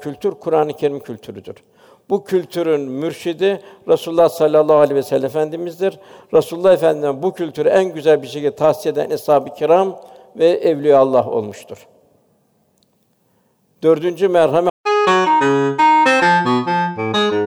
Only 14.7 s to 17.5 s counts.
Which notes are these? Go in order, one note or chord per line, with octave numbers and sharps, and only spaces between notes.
G#4
F#3
D#4
C#3
D#4
C4
F3
B2
F3
A2
G#3
G#2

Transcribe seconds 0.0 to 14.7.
kültür Kur'an-ı Kerim kültürüdür. Bu kültürün mürşidi Resulullah sallallahu aleyhi ve sellem Efendimizdir. Resulullah Efendimiz bu kültürü en güzel bir şekilde tahsis eden eshab-ı kiram ve evliya Allah olmuştur. Dördüncü merhame